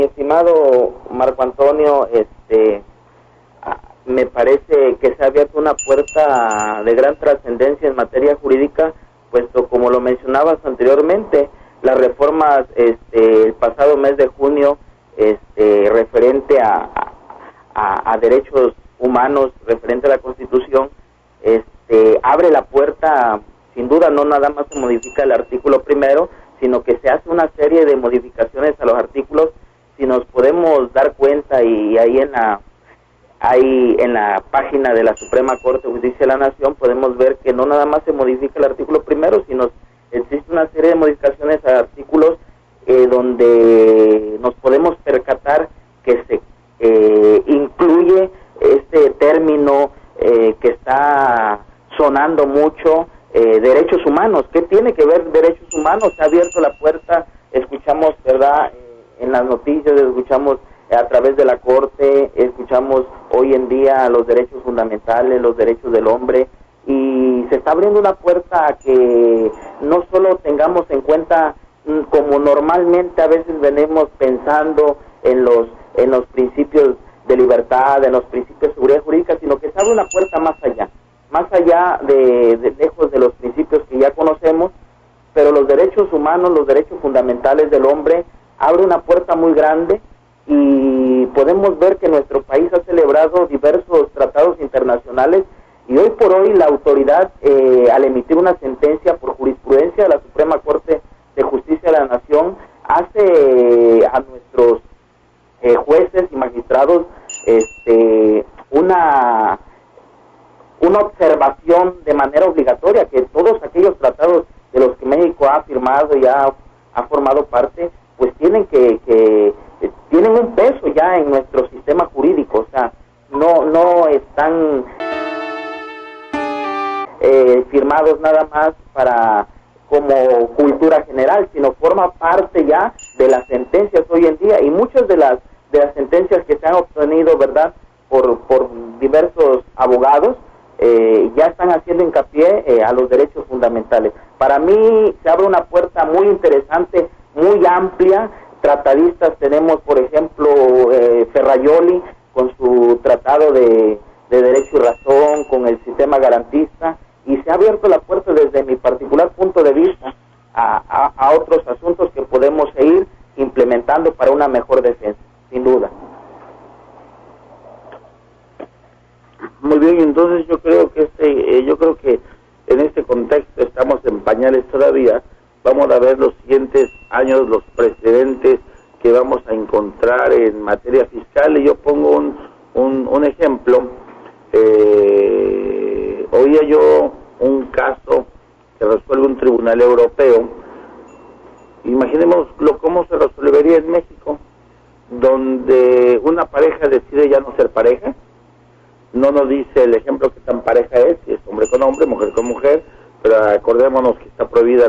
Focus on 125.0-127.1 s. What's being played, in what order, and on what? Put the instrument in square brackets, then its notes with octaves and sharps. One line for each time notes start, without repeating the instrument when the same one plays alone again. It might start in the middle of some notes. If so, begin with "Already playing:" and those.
Already playing: [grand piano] E4 F#4 [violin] A4
[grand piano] D#4
[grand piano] D4 [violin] G#4
[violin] G4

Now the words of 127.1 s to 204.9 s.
eh, firmados nada más para como cultura general, sino forma parte ya de las sentencias hoy en día. Y muchas de las de las sentencias que se han obtenido, ¿verdad? Por, por diversos abogados, eh, ya están haciendo hincapié eh, a los derechos fundamentales. Para mí se abre una puerta muy interesante, muy amplia. Tratadistas tenemos, por ejemplo, Ferrayoli con su tratado de, de derecho y razón, con el sistema garantista, y se ha abierto la puerta desde mi particular punto de vista a, a, otros asuntos que podemos seguir implementando para una mejor defensa, sin duda. Muy bien, entonces yo creo que este, eh, yo creo que en este contexto estamos en pañales todavía. Vamos a ver los siguientes años los precedentes que vamos a encontrar en materia fiscal y yo pongo un, un, ejemplo. Eh, oía yo un caso que resuelve un tribunal europeo. Imaginemos cómo se resolvería en México, donde una pareja decide ya no ser pareja. No nos dice el ejemplo que tan pareja es, si es hombre con hombre, mujer con mujer, pero acordémonos que está prohibida